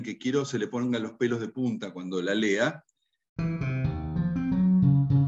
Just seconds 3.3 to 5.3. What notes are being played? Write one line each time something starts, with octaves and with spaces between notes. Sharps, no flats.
E3
C3
D#2
F3
C4
F#3
C#3
C#3